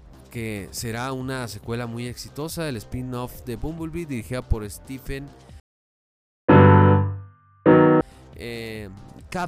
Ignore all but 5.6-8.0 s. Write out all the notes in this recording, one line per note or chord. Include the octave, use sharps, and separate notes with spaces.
G2 D3 F#3 B3
D#3 F#3 B3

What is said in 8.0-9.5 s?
eh,